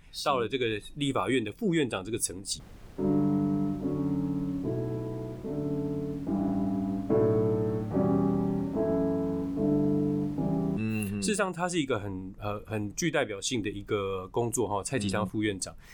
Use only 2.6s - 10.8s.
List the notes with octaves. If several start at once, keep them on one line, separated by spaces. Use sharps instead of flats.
G2 D3 F#3
F#2 D3 F#3 C#4
B1 B2 A3 E4
F#2 D3 A3
A1 G2 E3
B1 A2 F#3 A3 D4
E2 B2 G3 C#4
F#2 E3 A3 E4
G1 G2 D3 A3 E4
E2 C#3 E3 G3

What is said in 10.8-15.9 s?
嗯事实上，他是一个很呃很具代表性的一个工作哈。蔡其昌副院长，